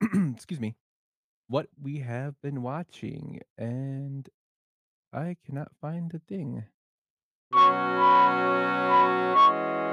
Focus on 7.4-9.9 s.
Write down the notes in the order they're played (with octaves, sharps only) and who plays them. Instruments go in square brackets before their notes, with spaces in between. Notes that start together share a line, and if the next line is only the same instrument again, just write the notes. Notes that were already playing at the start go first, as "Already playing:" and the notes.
[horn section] B2 F#3 C#4 F#4 [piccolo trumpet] C#6
[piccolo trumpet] B5
B5
[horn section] E3 G#3 C#4 F#4 [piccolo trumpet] C#6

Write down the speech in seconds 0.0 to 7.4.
excuse me, what we have been watching, and I cannot find the thing.